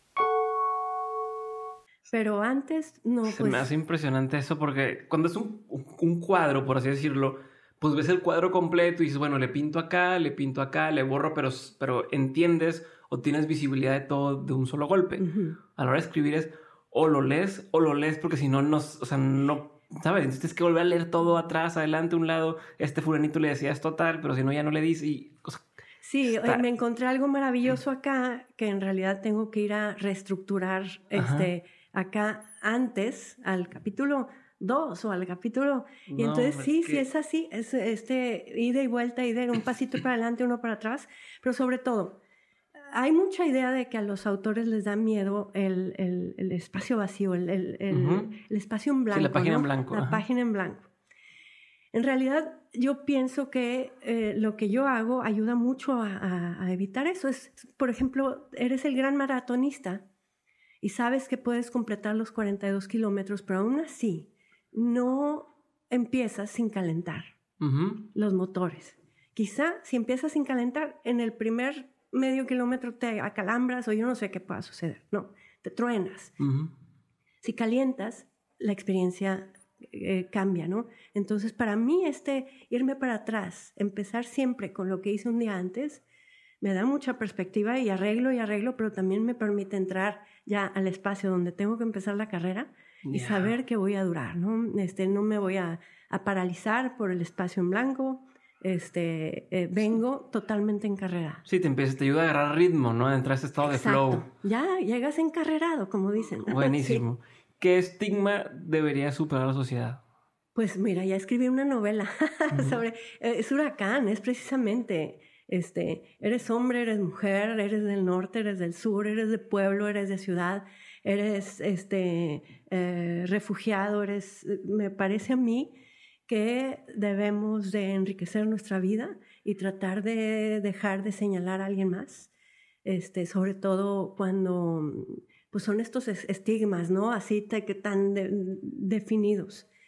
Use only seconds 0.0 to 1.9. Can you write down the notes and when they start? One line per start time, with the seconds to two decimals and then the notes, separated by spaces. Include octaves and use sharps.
0.17 A4 F#5 C#6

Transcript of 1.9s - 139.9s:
Pero antes no. Se me pues hace impresionante eso porque cuando es un, un cuadro, por así decirlo, pues ves el cuadro completo y dices, bueno, le pinto acá, le pinto acá, le borro, pero, pero entiendes o tienes visibilidad de todo de un solo golpe. A la hora de escribir es o lo lees o lo lees porque si no, no, o sea, no, ¿sabes? Entonces tienes que volver a leer todo atrás, adelante, un lado. Este fulanito le decía esto tal, pero si no, ya no le dice y... sí, me encontré algo maravilloso acá que en realidad tengo que ir a reestructurar este acá antes al capítulo dos o al capítulo. Y entonces sí, sí es así, es este ida y vuelta, y de un pasito para adelante, uno para atrás, pero sobre todo, hay mucha idea de que a los autores les da miedo el, el, espacio vacío, el, el, espacio en blanco. la página en blanco. La página en blanco. En realidad, yo pienso que eh, lo que yo hago ayuda mucho a, a, evitar eso. Es, por ejemplo, eres el gran maratonista y sabes que puedes completar los 42 kilómetros, pero aún así no empiezas sin calentar los motores. Quizá si empiezas sin calentar, en el primer medio kilómetro te acalambras o yo no sé qué pueda suceder. No, te truenas. Si calientas, la experiencia eh, cambia, ¿no? Entonces, para mí, este irme para atrás, empezar siempre con lo que hice un día antes, me da mucha perspectiva y arreglo y arreglo, pero también me permite entrar ya al espacio donde tengo que empezar la carrera y saber que voy a durar, ¿no? Este, no me voy a, paralizar por el espacio en blanco, este, eh, vengo totalmente encarrerada. Sí, te empieza, te ayuda a agarrar ritmo, ¿no? Entrar a ese estado de flow. Ya llegas encarrerado, como dicen. Buenísimo. ¿Qué estigma debería superar la sociedad? Pues mira, ya escribí una novela sobre, eh, es huracán, es precisamente, este, eres hombre, eres mujer, eres del norte, eres del sur, eres de pueblo, eres de ciudad, eres, este, eh, refugiado, me parece a mí que debemos de enriquecer nuestra vida y tratar de dejar de señalar a alguien más, este, sobre todo cuando pues son estos estigmas, ¿no? Así que tan definidos.